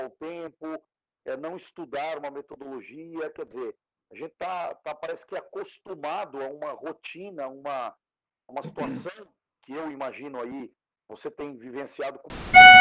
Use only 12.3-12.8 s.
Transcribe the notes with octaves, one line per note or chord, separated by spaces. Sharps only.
F#5